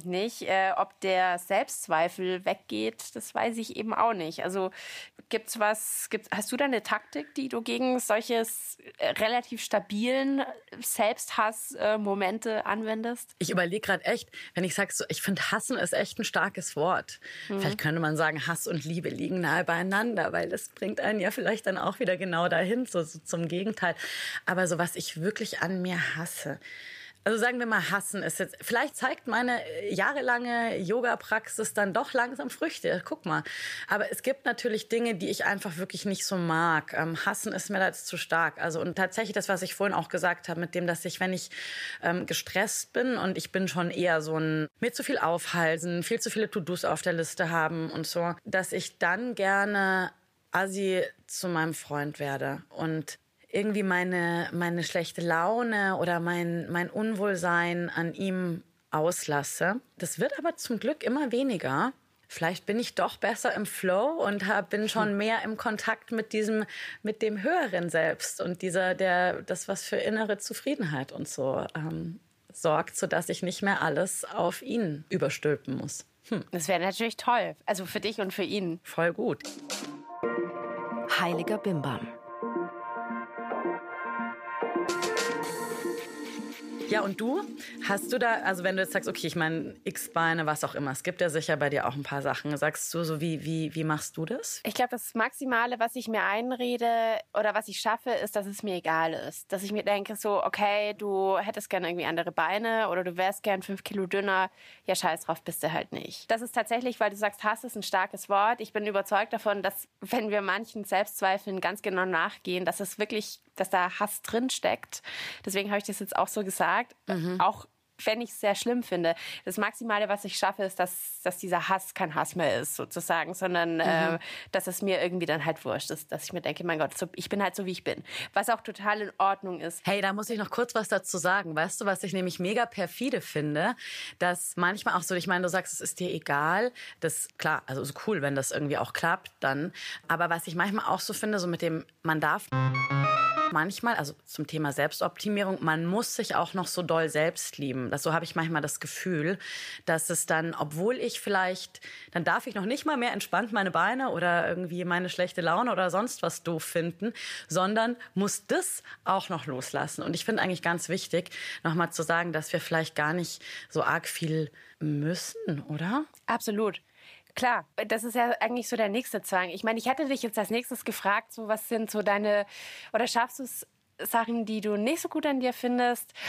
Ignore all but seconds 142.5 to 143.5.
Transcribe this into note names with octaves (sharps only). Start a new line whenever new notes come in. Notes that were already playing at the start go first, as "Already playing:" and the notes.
C3
C#6
C#3
D#5
E5
D#4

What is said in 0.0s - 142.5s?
nicht. Äh, ob der Selbstzweifel weggeht, das weiß ich eben auch nicht. Also gibt's was, gibt's, hast du da eine Taktik, die du gegen solche solches äh, relativ stabilen Selbsthass-Momente anwendest? Ich überlege gerade echt, wenn ich sage, so, ich finde Hassen ist echt ein starkes Wort. Mhm. Vielleicht könnte man sagen, Hass und Liebe liegen nahe beieinander, weil das bringt einen ja vielleicht dann auch wieder genau dahin, so, so zum Gegenteil. Aber so was ich wirklich an mir hasse, also sagen wir mal, hassen ist jetzt. Vielleicht zeigt meine jahrelange Yoga-Praxis dann doch langsam Früchte. Guck mal. Aber es gibt natürlich Dinge, die ich einfach wirklich nicht so mag. Ähm, hassen ist mir da jetzt zu stark. Also und tatsächlich das, was ich vorhin auch gesagt habe, mit dem, dass ich, wenn ich ähm, gestresst bin und ich bin schon eher so ein mir zu viel aufhalsen, viel zu viele To-Dos auf der Liste haben und so, dass ich dann gerne Asi zu meinem Freund werde und irgendwie meine, meine schlechte Laune oder mein, mein Unwohlsein an ihm auslasse. Das wird aber zum Glück immer weniger. vielleicht bin ich doch besser im Flow und hab, bin schon mehr im Kontakt mit diesem, mit dem höheren Selbst und dieser, der, das was für innere Zufriedenheit und so ähm, sorgt, so dass ich nicht mehr alles auf ihn überstülpen muss. Hm. Das wäre natürlich toll, also für dich und für ihn. Voll gut. Heiliger Bimbam. Ja, und du? Hast du da, also wenn du jetzt sagst, okay, ich meine, X-Beine, was auch immer, es gibt ja sicher bei dir auch ein paar Sachen. Sagst du so, wie, wie, wie machst du das? Ich glaube, das Maximale, was ich mir einrede oder was ich schaffe, ist, dass es mir egal ist. Dass ich mir denke, so, okay, du hättest gerne irgendwie andere Beine oder du wärst gern fünf Kilo dünner. Ja, scheiß drauf, bist du halt nicht. Das ist tatsächlich, weil du sagst, Hass ist ein starkes Wort. Ich bin überzeugt davon, dass wenn wir manchen Selbstzweifeln ganz genau nachgehen, dass es wirklich dass da Hass drin steckt. Deswegen habe ich das jetzt auch so gesagt. Mhm. Auch wenn ich es sehr schlimm finde. Das Maximale, was ich schaffe, ist, dass, dass dieser Hass kein Hass mehr ist, sozusagen, sondern mhm. äh, dass es mir irgendwie dann halt wurscht ist, dass ich mir denke, mein Gott, so, ich bin halt so, wie ich bin. Was auch total in Ordnung ist. Hey, da muss ich noch kurz was dazu sagen. Weißt du, was ich nämlich mega perfide finde, dass manchmal auch so, ich meine, du sagst, es ist dir egal. Das, klar, also so cool, wenn das irgendwie auch klappt, dann. Aber was ich manchmal auch so finde, so mit dem, man darf